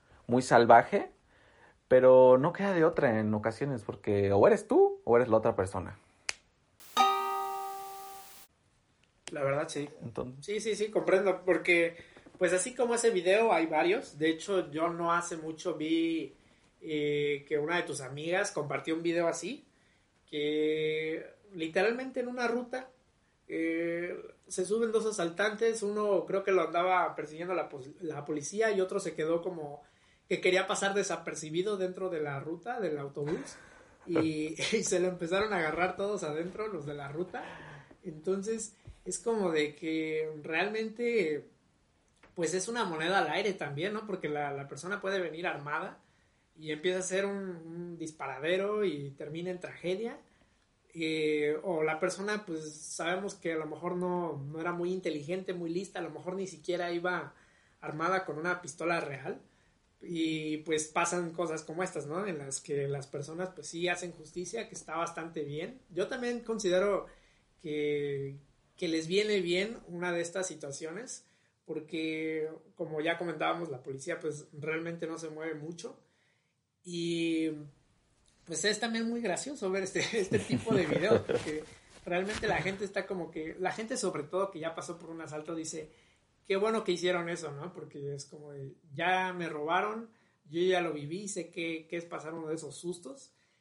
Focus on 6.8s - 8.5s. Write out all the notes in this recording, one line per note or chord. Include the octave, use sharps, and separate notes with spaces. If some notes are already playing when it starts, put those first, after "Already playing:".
G4 G5 A#5 D#6